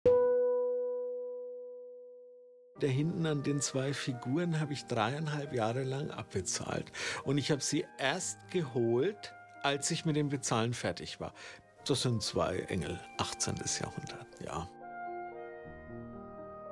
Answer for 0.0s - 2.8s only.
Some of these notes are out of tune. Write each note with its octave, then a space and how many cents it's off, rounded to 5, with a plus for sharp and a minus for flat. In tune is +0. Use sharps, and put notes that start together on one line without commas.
B4 +0